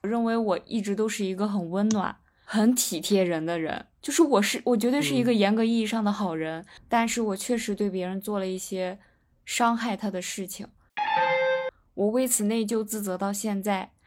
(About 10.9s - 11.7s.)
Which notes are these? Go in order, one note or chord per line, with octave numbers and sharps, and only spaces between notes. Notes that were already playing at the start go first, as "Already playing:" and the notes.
G#5
A5
C5